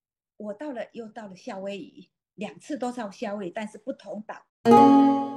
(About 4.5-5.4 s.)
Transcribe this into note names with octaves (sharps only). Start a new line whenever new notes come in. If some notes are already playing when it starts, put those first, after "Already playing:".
A#3
G#4
C#4